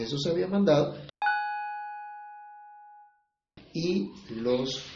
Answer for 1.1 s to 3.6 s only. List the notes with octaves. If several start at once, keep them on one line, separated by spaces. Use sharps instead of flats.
G#5 F#6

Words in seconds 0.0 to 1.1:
Jesús había mandado